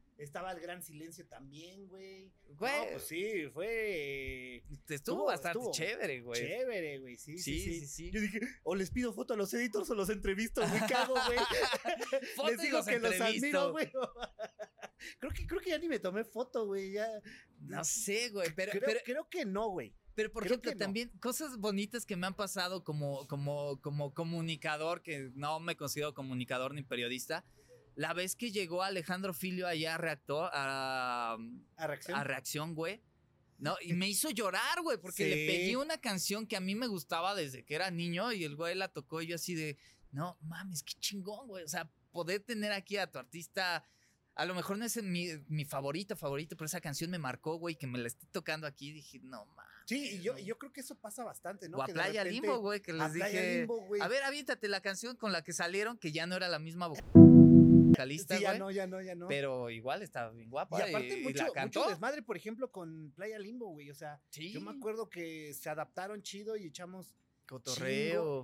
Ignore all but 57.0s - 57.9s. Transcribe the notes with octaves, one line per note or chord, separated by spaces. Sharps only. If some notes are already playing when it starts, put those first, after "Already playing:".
G#2 D#3 F#3 B3 E4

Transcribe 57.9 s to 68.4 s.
vocalista, Sí, ya güey. no, ya no, ya no. Pero igual estaba bien guapa. y aparte, y, y mucho, la mucho desmadre, por ejemplo, con Playa Limbo, güey. O sea, Sí, yo me acuerdo que se adaptaron chido y echamos cotorreo.